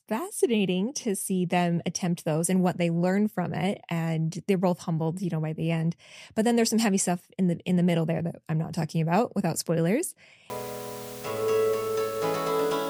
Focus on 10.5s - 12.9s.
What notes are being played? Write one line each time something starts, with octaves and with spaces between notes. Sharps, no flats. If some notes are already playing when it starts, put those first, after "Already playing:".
Already playing: B2 G#3 B3 B4 D5
A2 G#3 B3 C#5 E5
C#5 E5
A4 C#5
A4 C#5
E3 G#3 C#4 G#4 B4
F#4 A4
E4 G#4
D4
C#4 E4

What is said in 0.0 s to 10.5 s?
fascinating to see them attempt those and what they learn from it. And they're both humbled, you know, by the end. But then there's some heavy stuff in the in the middle there that I'm not talking about without spoilers.